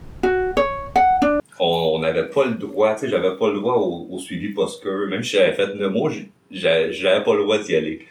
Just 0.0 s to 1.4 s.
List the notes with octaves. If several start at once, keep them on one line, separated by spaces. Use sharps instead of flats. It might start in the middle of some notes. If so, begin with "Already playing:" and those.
F#4
C#5
F#5
D4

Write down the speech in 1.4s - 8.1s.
on n'avait pas le droit, tu sais, j'avais pas le droit au, suivi post-cure. Même si j'avais fait neuf mois, j'avais pas le droit d'y aller.